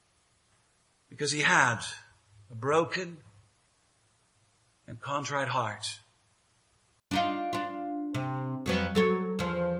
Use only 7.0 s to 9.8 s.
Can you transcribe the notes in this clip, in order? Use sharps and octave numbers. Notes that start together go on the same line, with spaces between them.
D4 D#4 F4
D4 F4
C3
F2 F#3 B3
F#3 A4 C#5
E2 F3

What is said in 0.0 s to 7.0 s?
because he had a broken and contrite heart.